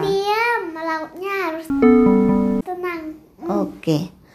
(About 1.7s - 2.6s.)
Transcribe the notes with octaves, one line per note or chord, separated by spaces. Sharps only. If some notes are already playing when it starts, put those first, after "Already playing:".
Already playing: C#4
B3 A4
G3
G3